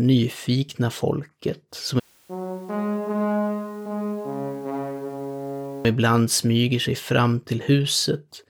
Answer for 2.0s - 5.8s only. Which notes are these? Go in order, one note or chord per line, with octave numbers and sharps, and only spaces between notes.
F#3
G#3
G#3
G#3
C#3
C#3
C#3